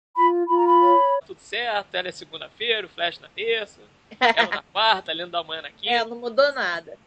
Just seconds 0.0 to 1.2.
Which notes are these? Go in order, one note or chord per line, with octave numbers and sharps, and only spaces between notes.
F4 B5
F4 B5
A#5
B5
C#5